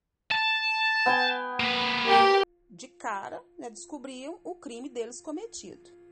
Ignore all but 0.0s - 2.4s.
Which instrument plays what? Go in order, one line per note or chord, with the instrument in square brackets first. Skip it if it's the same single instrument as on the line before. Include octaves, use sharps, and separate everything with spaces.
[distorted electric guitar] A5
[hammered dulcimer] B3 G5 G#5
[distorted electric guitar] A#3 B4
[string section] G4 A#4